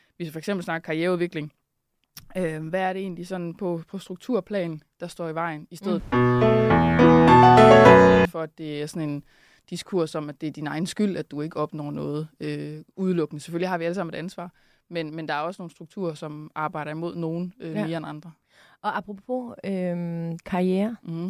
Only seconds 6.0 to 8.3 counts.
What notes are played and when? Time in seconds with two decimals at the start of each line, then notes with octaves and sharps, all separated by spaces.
6.12 B2
6.41 A3
6.70 E2
6.99 E3 B3
7.27 B2 A5
7.43 F#5
7.57 A3 E5
7.71 C#5
7.85 F#2 B4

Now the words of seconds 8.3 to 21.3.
mm. for, at det er sådan en diskurs om, at det er din egen skyld, at du ikke opnår noget øh, udelukkende. Selvfølgelig har vi alle sammen et ansvar, men, men der er også nogle strukturer, som arbejder imod nogen øh, ja. mere end andre. Og apropos øh, karriere, mm.